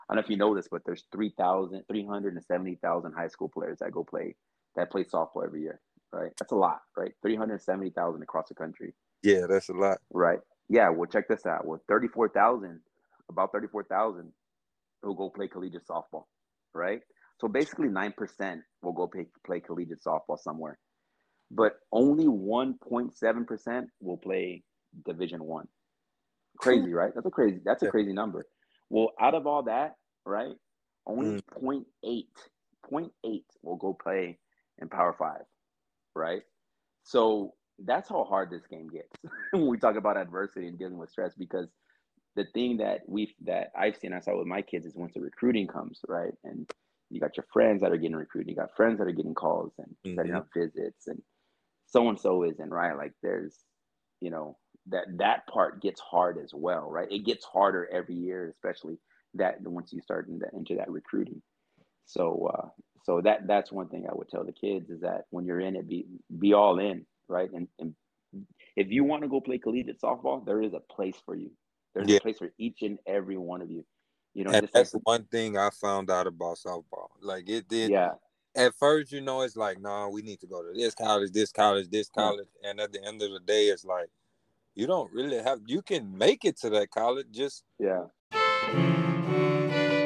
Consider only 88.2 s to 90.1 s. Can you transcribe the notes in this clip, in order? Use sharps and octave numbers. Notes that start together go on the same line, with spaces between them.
A4 C5
C#3 E3 F3
D3 F#4
D4 B4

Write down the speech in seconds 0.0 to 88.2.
I don't know if you know this, but there's 3,000, 370,000 high school players that go play that play softball every year, right? That's a lot, right? 370,000 across the country. Yeah, that's a lot. Right. Yeah. Well, check this out. Well, 34,000, about 34,000 will go play collegiate softball, right? So basically, nine percent will go play, play collegiate softball somewhere, but only one point seven percent will play Division One. Crazy, right? That's a crazy. That's a crazy number. Well, out of all that, right, only mm. 0.8, 0.8 will go play in Power Five, right? So that's how hard this game gets when we talk about adversity and dealing with stress because the thing that we that I've seen I saw with my kids is once the recruiting comes, right? And you got your friends that are getting recruited, you got friends that are getting calls and mm-hmm. setting up visits, and so and so isn't right. Like there's, you know, that that part gets hard as well, right? It gets harder every year, especially that once you start into, into that recruiting. So, uh, so that that's one thing I would tell the kids is that when you're in it, be be all in, right? And, and if you want to go play collegiate softball, there is a place for you. There's yeah. a place for each and every one of you. You know, and that's like, one thing I found out about softball. Like it did. Yeah. At first, you know, it's like, no, nah, we need to go to this college, this college, this college, yeah. and at the end of the day, it's like, you don't really have. You can make it to that college, just yeah.